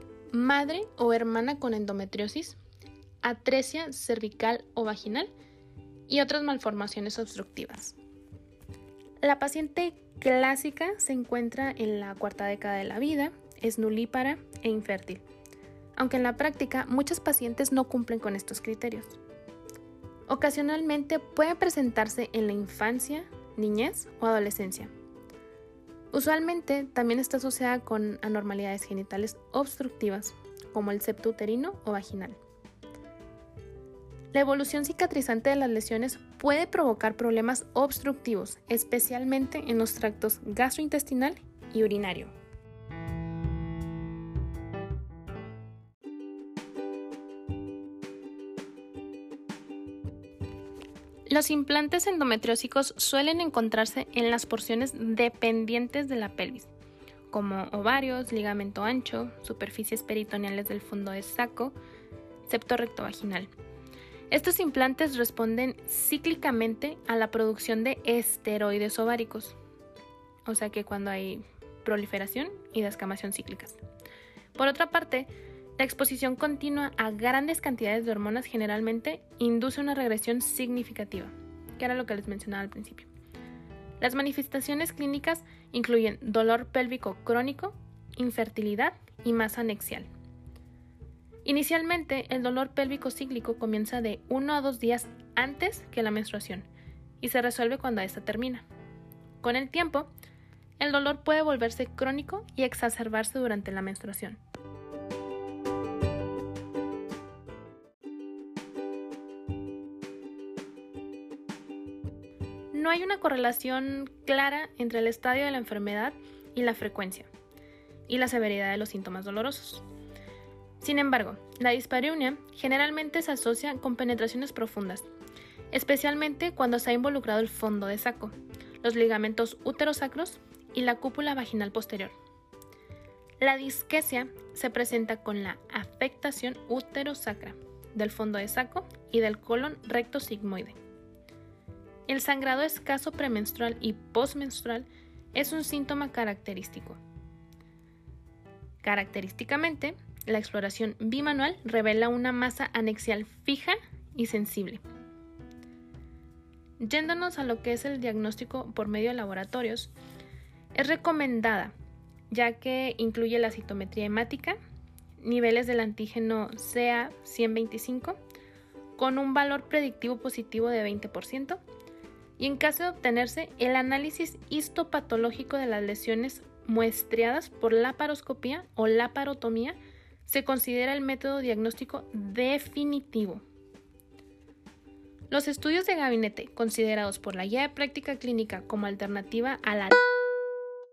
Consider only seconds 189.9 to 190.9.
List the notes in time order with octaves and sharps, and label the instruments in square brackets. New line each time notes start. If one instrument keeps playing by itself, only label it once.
[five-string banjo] B4